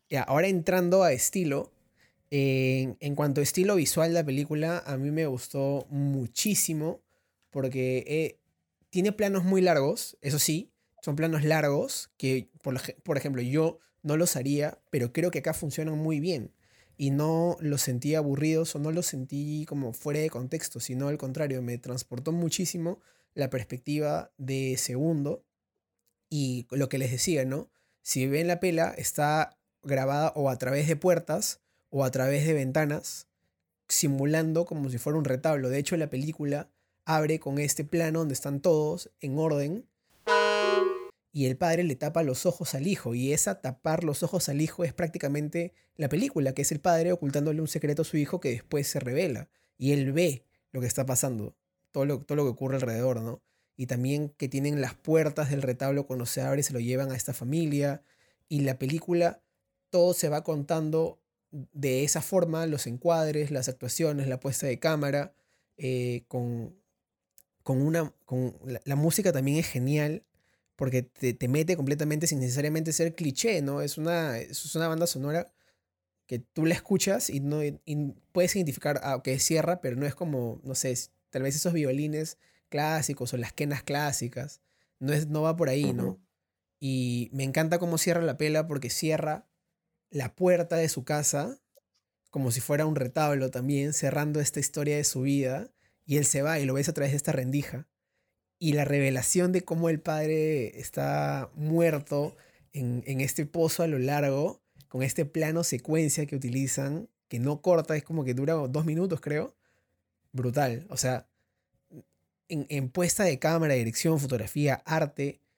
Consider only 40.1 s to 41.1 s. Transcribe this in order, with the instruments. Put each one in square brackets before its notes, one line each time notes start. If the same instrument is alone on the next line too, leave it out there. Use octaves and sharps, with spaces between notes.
[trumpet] G#3 [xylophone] A#4 B5 F#6
[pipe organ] F#4 G4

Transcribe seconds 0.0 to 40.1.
Ya, ahora entrando a estilo, en, en cuanto a estilo visual de la película, a mí me gustó muchísimo porque eh, tiene planos muy largos, eso sí, son planos largos que, por, por ejemplo, yo no los haría, pero creo que acá funcionan muy bien. Y no los sentí aburridos o no los sentí como fuera de contexto, sino al contrario, me transportó muchísimo la perspectiva de segundo y lo que les decía, ¿no? Si ven la pela, está grabada o a través de puertas o a través de ventanas, simulando como si fuera un retablo. De hecho, la película abre con este plano donde están todos en orden